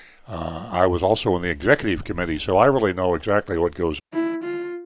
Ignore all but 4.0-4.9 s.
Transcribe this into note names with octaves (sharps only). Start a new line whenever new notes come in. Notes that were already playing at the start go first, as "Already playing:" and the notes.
E4
F4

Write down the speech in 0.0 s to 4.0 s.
uh, I was also in the executive committee, so I really know exactly what goes